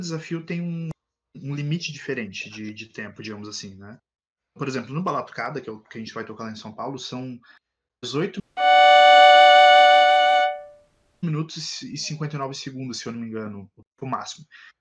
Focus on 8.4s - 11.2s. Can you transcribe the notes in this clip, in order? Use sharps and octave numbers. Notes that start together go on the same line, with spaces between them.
D5 F#5